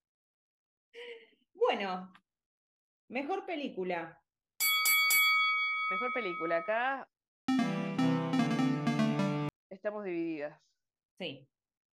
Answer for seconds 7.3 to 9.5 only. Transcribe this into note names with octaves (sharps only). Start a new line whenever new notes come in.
C4
E3 G3 A#3
C3 E3 C4
C4
D3 A#3
A#3
C4
A#3
A3
G3